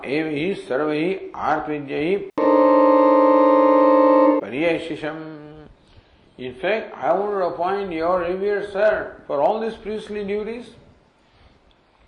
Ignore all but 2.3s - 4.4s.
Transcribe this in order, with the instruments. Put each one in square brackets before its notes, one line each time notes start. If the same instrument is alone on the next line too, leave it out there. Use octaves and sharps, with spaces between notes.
[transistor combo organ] D4 D#4 A4 A#4 C5 C#5